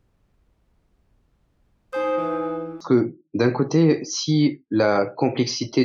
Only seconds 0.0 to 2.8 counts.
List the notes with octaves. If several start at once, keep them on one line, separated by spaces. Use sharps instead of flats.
D#4 C5 G#5 D#6
E3